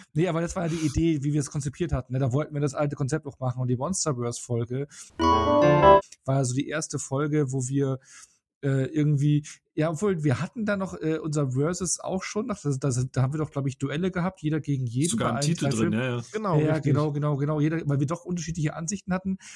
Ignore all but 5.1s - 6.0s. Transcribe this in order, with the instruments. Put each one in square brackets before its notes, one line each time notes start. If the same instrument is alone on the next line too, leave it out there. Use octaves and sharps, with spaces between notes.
[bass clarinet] E2 [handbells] E4 B5 C#6
[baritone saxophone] A2
[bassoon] D4
[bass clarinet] D3 [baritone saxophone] F3 [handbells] A5
[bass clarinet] D2 [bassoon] G3 [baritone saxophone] E4